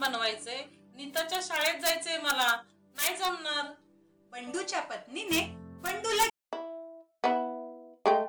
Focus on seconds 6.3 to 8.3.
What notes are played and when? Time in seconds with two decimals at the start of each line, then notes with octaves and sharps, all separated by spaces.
6.53 E4
7.24 B3 E4
8.06 G#3 A3 G5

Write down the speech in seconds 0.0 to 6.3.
बनवायचंय नीताच्या शाळेत जायचंय मला. नाही जमणार. बंडूच्या पत्नीने बंडूला